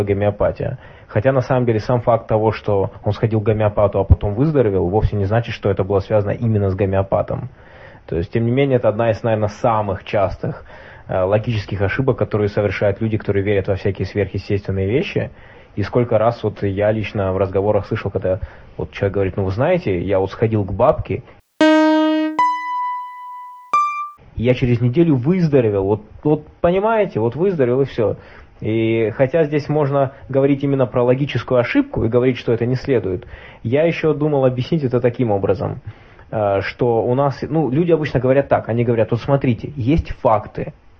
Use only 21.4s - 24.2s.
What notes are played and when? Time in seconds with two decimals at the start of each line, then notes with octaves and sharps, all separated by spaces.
21.61 D#4
22.39 B5
23.73 D6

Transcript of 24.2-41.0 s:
я через неделю выздоровел. Вот, вот понимаете, вот выздоровел и все. И хотя здесь можно говорить именно про логическую ошибку и говорить, что это не следует, я еще думал объяснить это таким образом, э, что у нас, ну, люди обычно говорят так, они говорят, вот смотрите, есть факты,